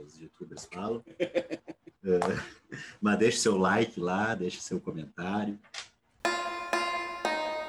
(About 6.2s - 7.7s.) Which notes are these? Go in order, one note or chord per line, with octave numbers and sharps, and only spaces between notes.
F4
F4
D#4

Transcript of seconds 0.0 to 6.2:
os youtubers falam. Uh, mas deixe seu like lá, deixe seu comentário.